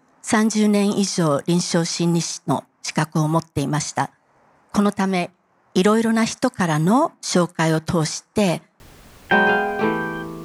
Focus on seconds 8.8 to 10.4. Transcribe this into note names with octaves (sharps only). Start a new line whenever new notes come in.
F#3 G#3 B3 G5
G#4 F5
E3 A3 G4